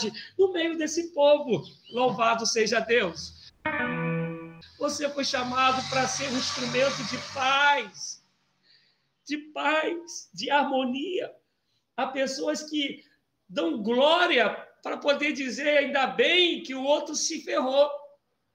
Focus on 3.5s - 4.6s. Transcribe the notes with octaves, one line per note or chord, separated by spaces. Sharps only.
D#4
D4
B3
E3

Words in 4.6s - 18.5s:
Você foi chamado para ser um instrumento de paz, de paz, de harmonia. Há pessoas que dão glória para poder dizer ainda bem que o outro se ferrou.